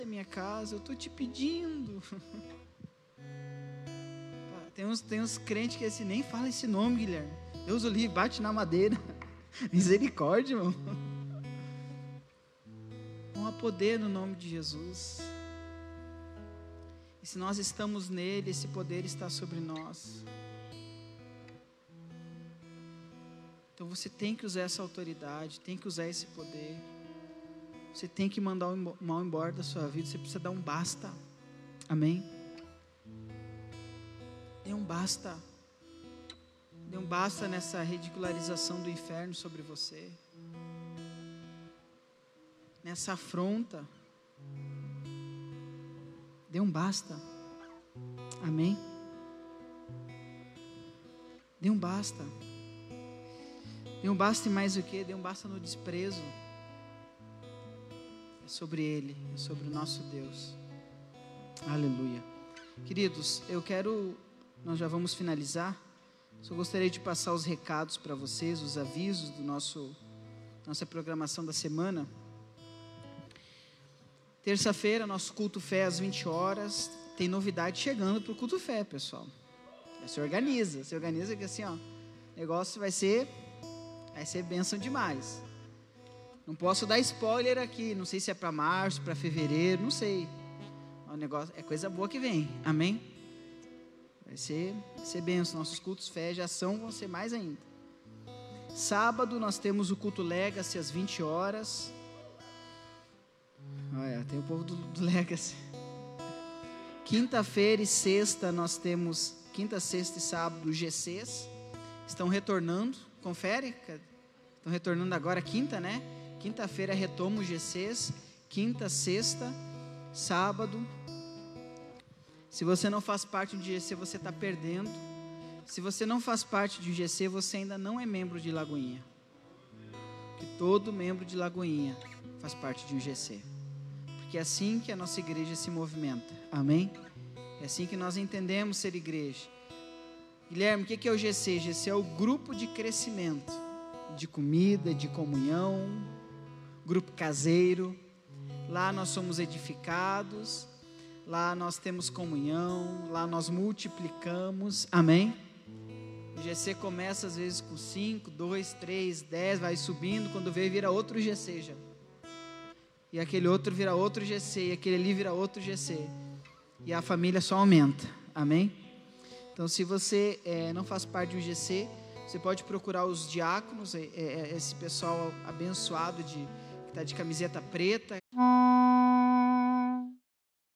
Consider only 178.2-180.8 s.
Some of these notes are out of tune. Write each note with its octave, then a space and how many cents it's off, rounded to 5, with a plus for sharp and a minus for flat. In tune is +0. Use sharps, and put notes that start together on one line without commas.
B3 +20